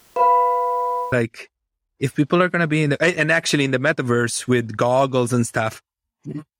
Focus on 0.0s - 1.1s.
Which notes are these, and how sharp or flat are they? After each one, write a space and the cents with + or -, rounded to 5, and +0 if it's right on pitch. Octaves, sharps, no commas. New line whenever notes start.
B4 +0 F5 -5 B5 +0